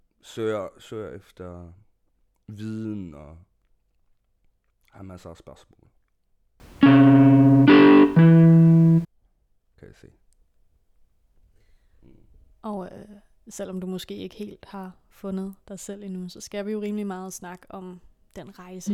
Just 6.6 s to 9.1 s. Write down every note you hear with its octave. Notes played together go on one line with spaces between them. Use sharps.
C3 C#4
D4 G4 A4
E3 E4